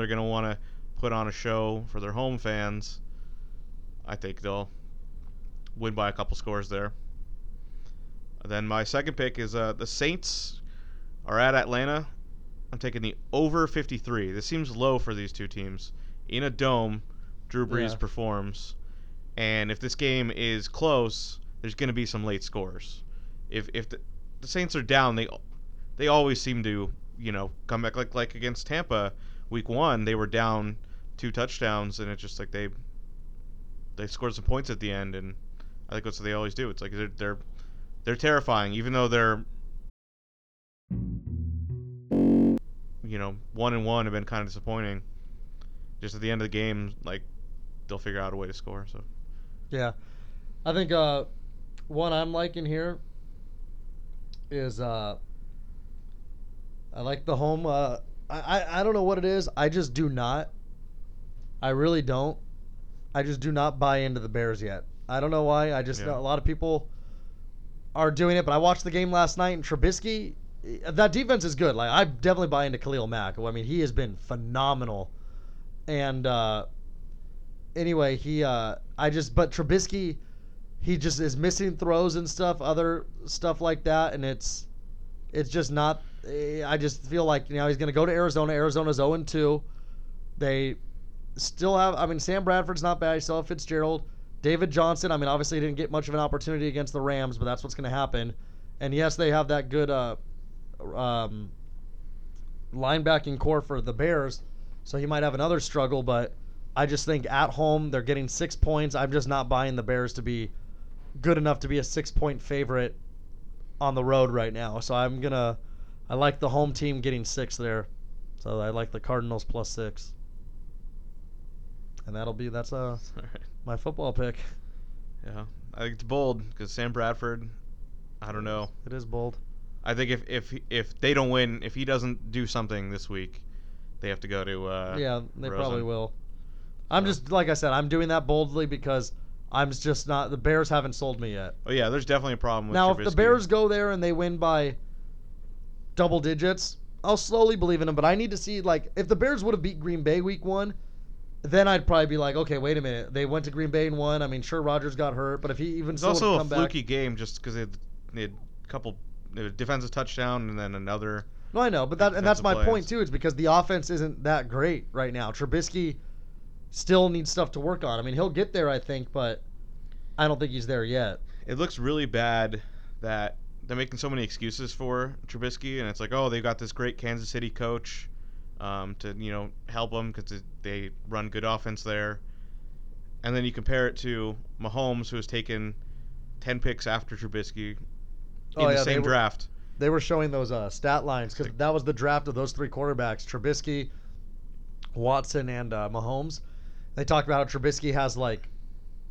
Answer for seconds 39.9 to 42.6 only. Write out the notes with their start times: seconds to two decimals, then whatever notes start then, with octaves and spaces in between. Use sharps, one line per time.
40.91 A1 A#2 F#3
41.26 E2 A#2
41.70 B2
42.10 F#1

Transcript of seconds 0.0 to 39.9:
They're gonna want to put on a show for their home fans. I think they'll win by a couple scores there. Then my second pick is uh, the Saints are at Atlanta. I'm taking the over 53. This seems low for these two teams. In a dome, Drew Brees Yeah. performs, and if this game is close, there's going to be some late scores. If if the, the Saints are down, they they always seem to you know come back like like against Tampa week one. They were down two touchdowns, and it's just like they they scored some points at the end, and I think that's what they always do. It's like they're they're they're terrifying, even though they're